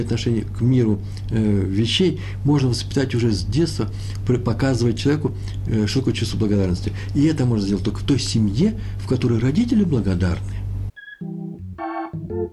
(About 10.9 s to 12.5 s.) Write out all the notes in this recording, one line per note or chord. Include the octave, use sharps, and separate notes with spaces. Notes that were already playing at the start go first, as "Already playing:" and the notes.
G#6
E3 G3
F#2
E4 E5 F5 G5 A5 C#6
G#2 D#3 E3
F#2 A3 F4 A4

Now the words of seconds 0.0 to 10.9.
отношение к миру э, вещей можно воспитать уже с детства, показывать человеку, э, что такое чувство благодарности. И это можно сделать только в той семье, в которой родители благодарны